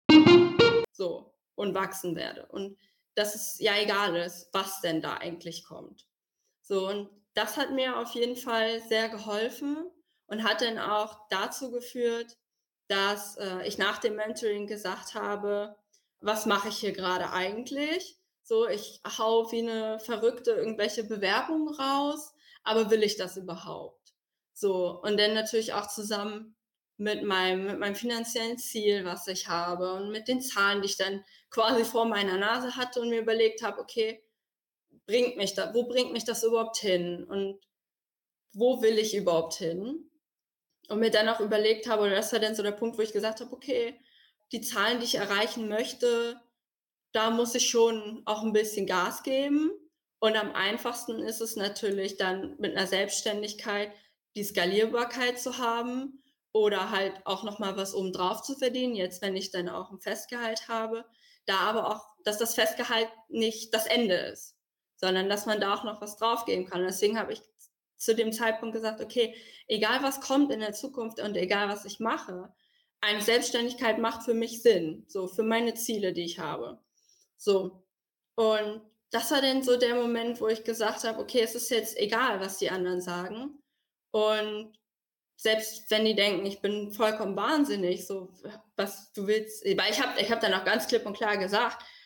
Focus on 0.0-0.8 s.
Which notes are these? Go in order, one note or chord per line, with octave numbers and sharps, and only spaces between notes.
D#4
F4
A#4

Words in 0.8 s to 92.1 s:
So. Und wachsen werde. Und dass es ja egal ist, was denn da eigentlich kommt. So. Und das hat mir auf jeden Fall sehr geholfen und hat dann auch dazu geführt, dass äh, ich nach dem Mentoring gesagt habe, was mache ich hier gerade eigentlich? So, ich hau wie eine Verrückte irgendwelche Bewerbungen raus, aber will ich das überhaupt? So, und dann natürlich auch zusammen mit meinem, mit meinem finanziellen Ziel, was ich habe und mit den Zahlen, die ich dann quasi vor meiner Nase hatte und mir überlegt habe, okay, bringt mich da, wo bringt mich das überhaupt hin? Und wo will ich überhaupt hin? und mir dann auch überlegt habe, oder das war dann so der Punkt, wo ich gesagt habe, okay, die Zahlen, die ich erreichen möchte, da muss ich schon auch ein bisschen Gas geben. Und am einfachsten ist es natürlich dann mit einer Selbstständigkeit die Skalierbarkeit zu haben oder halt auch nochmal was obendrauf zu verdienen, jetzt wenn ich dann auch ein Festgehalt habe. Da aber auch, dass das Festgehalt nicht das Ende ist, sondern dass man da auch noch was draufgeben kann. Deswegen habe ich zu dem Zeitpunkt gesagt, okay, egal was kommt in der Zukunft und egal was ich mache, eine Selbstständigkeit macht für mich Sinn, so für meine Ziele, die ich habe. So. Und das war dann so der Moment, wo ich gesagt habe, okay, es ist jetzt egal, was die anderen sagen. Und selbst wenn die denken, ich bin vollkommen wahnsinnig, so was du willst, weil ich habe ich hab dann auch ganz klipp und klar gesagt,